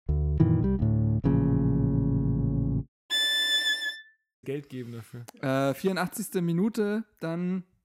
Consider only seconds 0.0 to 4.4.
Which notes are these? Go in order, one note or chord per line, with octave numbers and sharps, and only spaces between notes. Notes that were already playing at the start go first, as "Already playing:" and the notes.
D2
F#2 A#2 D#3 E3
C2 G3
D2 A2
A1 A#2 C#3 F3
A6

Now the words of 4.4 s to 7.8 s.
Geld geben dafür. äh, 84. Minute, dann